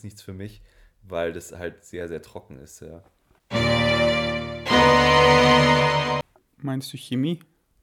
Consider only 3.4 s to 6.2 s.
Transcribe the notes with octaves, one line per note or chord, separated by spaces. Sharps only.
D#2 A#2 D5
D#2 D3 B3 D#5 A#5 C6